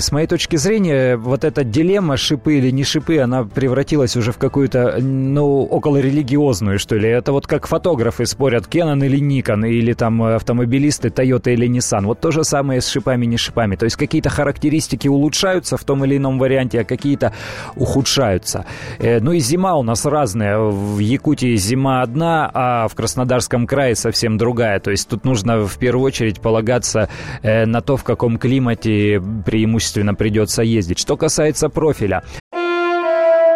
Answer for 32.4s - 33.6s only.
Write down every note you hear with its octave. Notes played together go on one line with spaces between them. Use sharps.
F4
E4